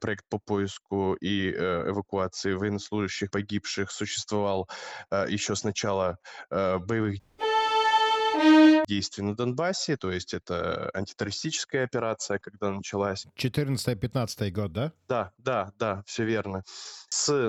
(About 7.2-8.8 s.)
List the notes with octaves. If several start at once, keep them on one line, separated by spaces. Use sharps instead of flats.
A4
D#4